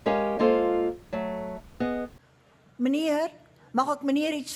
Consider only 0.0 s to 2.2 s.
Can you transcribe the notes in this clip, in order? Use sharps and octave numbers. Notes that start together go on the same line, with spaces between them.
G#3 C#4 G4 A#4 C#5 F5
G#3 A#3 F4 A4 C5
F#3 A3
B3 G#4 D#5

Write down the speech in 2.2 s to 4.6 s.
Meneer, mag ek meneer iets